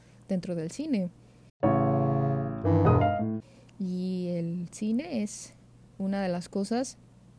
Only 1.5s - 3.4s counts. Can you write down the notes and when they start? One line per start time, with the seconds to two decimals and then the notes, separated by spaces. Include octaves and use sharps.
1.63 A1 C#3 C#5
2.64 G2 D#3 E3
2.85 E1 G#3 D#6
2.98 D#5 F5
3.19 A2